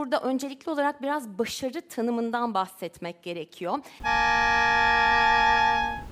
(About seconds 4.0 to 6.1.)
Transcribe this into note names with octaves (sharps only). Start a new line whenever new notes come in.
A#3 G#5 A5